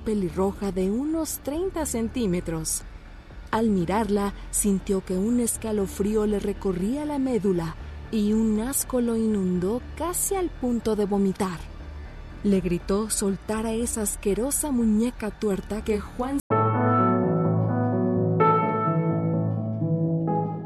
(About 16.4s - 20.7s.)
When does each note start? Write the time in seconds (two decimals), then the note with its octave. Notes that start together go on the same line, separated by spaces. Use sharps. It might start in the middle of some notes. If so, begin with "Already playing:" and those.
16.50 A2 A4
16.74 B3
16.99 F#3
17.22 A1
17.45 A2
17.69 B3
17.92 F#3
18.15 A1
18.40 A2 A4
18.62 A3
18.86 E3
19.11 A1
19.33 A2
19.57 A3
19.81 E3
20.05 A1
20.27 G#3 G#4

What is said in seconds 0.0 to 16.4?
pelirroja de unos 30 centímetros. Al mirarla, sintió que un escalofrío le recorría la médula y un asco lo inundó casi al punto de vomitar. Le gritó soltar a esa asquerosa muñeca tuerta que Juan